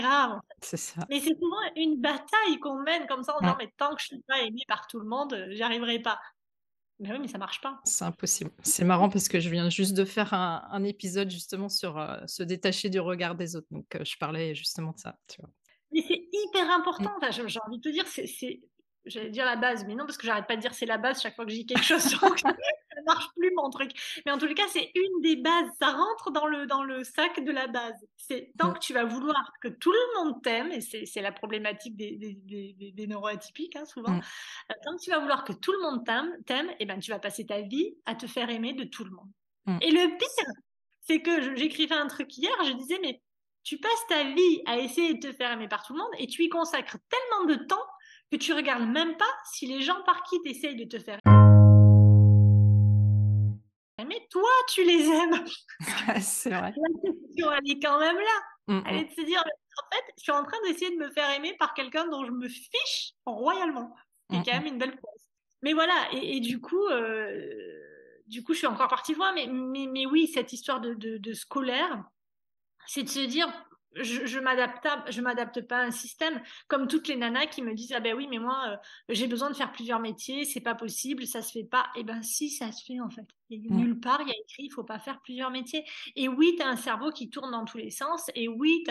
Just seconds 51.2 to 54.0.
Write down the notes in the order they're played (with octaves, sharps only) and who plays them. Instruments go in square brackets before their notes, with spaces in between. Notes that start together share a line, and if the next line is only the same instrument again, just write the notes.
[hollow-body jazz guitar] G#2 C6